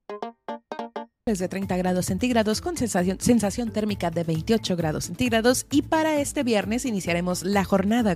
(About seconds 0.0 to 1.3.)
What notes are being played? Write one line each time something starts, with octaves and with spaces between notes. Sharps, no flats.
G#3
A#3
A#3 D4
D#4
A#3 D4
A#3 D4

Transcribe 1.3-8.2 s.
es de 30 grados centígrados con sensación, sensación térmica de 28 grados centígrados y para este viernes iniciaremos la jornada